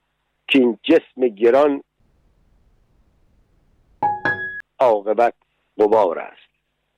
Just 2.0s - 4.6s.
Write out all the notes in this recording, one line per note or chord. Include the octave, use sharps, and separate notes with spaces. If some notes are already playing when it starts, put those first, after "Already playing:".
G#5
G#6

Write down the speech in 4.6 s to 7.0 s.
عاقبت غبار است.